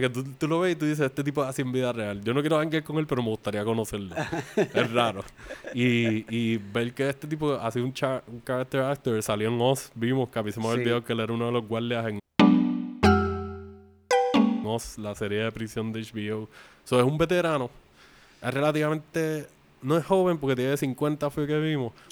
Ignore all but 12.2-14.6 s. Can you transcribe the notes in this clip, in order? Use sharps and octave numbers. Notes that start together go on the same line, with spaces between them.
F#3 G#3 B3 D4
F2 G#3 G4 F#5 E6 F6
B4 G5
G#3 A#3 C#4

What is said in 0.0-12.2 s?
Que tú, tú, lo ves y tú dices, este tipo así en vida real. Yo no quiero hangar con él, pero me gustaría conocerlo. es raro. Y, y ver que este tipo hace un, un character actor salió en Oz. Vimos que a mí se me olvidó que él era uno de los guardias en